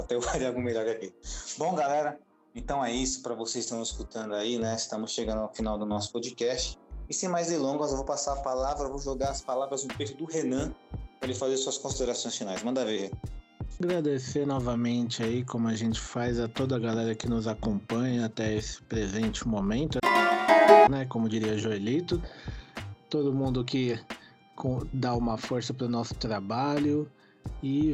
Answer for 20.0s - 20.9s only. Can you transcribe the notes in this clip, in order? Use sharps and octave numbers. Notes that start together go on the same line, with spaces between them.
F4 D5 B5
F4 C#5 F5 D6
F#4
D#4 E4 G#4 G#5
E4 F#4 G#4